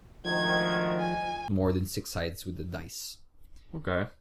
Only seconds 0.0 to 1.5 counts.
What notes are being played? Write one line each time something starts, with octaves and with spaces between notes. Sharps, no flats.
D2 G#2 D#3 F3 G#6
G#5